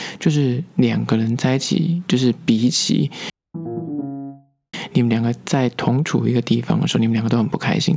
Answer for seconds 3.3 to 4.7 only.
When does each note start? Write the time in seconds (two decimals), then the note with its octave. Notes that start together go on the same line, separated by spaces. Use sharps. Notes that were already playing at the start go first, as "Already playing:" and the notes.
3.54 E3
3.65 A#2
3.76 E3
3.87 D3
3.98 C#3